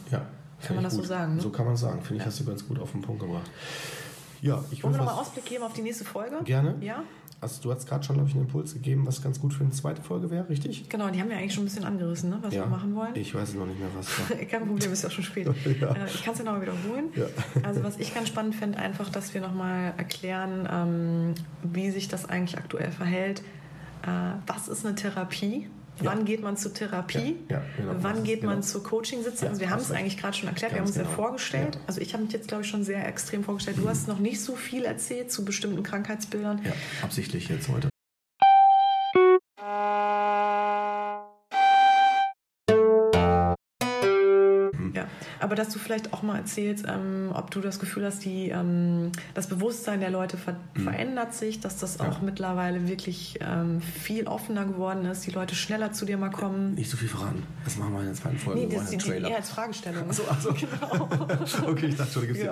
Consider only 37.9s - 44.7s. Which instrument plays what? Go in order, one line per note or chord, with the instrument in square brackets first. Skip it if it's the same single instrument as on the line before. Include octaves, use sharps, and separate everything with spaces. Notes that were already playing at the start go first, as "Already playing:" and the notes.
[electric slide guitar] G5
F#4
[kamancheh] G#3
G5
[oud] A3
F2
[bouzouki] B3
G3